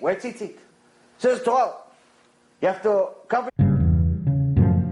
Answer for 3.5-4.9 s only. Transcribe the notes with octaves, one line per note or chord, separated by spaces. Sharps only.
F#1 G2 C#3
E2
C#3
F#2 A2 F3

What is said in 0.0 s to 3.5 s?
wear tzitzit. It says Torah, you have to cover